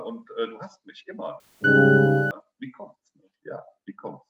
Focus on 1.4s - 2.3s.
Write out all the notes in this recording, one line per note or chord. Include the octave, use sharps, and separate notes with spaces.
G#2 C#3 G3 F#6